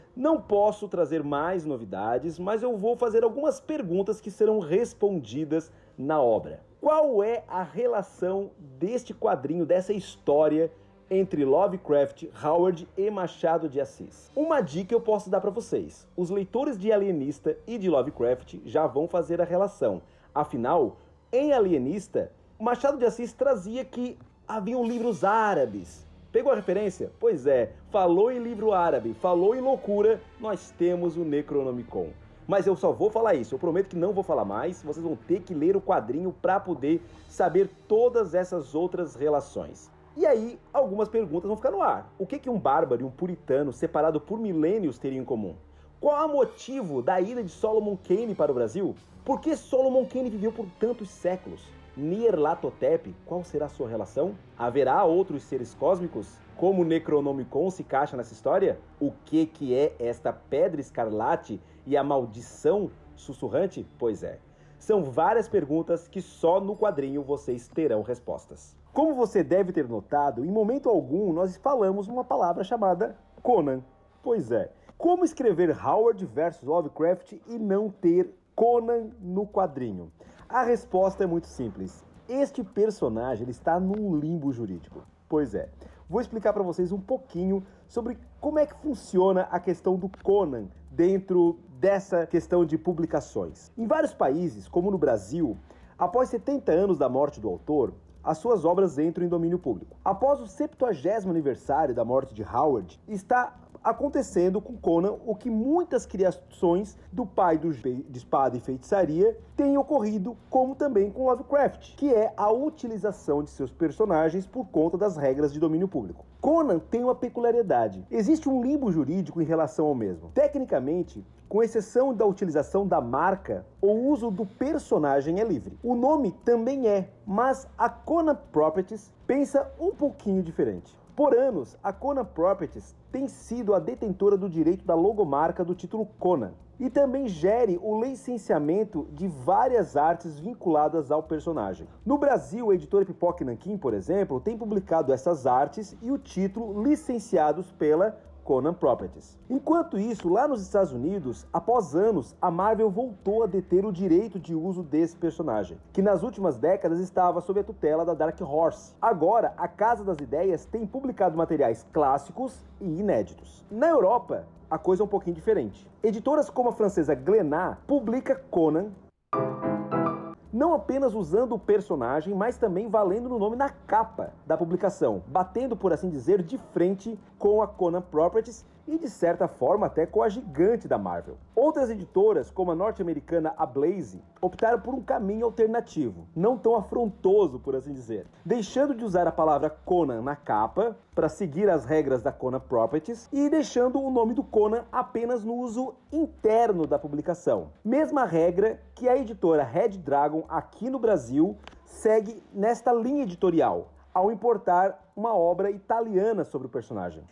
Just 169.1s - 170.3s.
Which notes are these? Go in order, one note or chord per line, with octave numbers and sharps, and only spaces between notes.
C3 G#3 C4 E4 D6
G#2 G#3 C4 E4
C3 E3 G#3 B3 E4 E6
D6